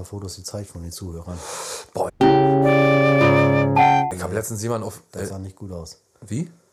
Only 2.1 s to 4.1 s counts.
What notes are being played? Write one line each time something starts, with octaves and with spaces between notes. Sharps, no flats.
C#3 C#4 E4 G4
D5
G#2 F4
F#5 G5 A5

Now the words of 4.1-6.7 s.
ich habe letztens jemanden auf. Das sah Äh, nicht gut aus. wie?